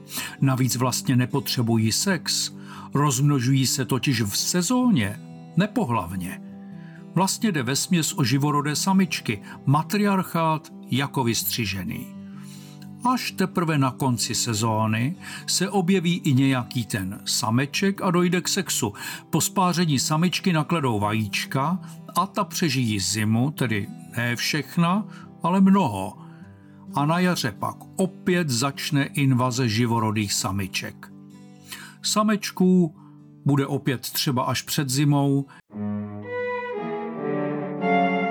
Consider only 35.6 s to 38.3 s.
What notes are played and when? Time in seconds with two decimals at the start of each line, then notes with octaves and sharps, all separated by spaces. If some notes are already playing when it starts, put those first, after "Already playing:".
35.72 G#2
36.26 B4
36.77 E3 A#3 G#4
37.17 D3 F#3 G#3 G4
37.77 F#3 G3 C#4 A4 F5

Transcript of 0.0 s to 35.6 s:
Navíc vlastně nepotřebují sex, rozmnožují se totiž v sezóně, nepohlavně. Vlastně jde ve směs o živorodé samičky, matriarchát jako vystřižený. Až teprve na konci sezóny se objeví i nějaký ten sameček a dojde k sexu. Po spáření samičky nakladou vajíčka a ta přežijí zimu, tedy ne všechna, ale mnoho. A na jaře pak opět začne invaze živorodých samiček. Samečků bude opět třeba až před zimou,